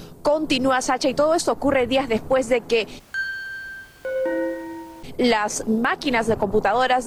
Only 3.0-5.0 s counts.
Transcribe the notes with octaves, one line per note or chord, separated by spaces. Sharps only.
G6
C5
E4